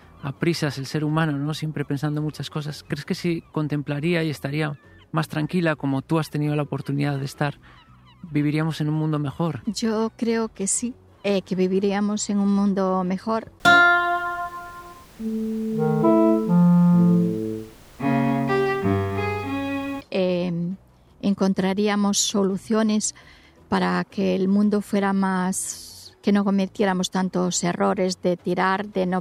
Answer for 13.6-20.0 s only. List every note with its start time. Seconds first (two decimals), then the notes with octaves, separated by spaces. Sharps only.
13.65 F4
15.20 A3
15.74 D#3
16.03 E4
16.47 F3
16.93 A2
18.00 C#3 A#3
18.49 G4
18.82 G2
19.16 G#4
19.46 C#4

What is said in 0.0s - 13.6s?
a prisas, el ser humano, ¿no? siempre pensando muchas cosas, ¿crees que si contemplaría y estaría más tranquila como tú has tenido la oportunidad de estar, viviríamos en un mundo mejor? Yo creo que sí, eh, que viviríamos en un mundo mejor.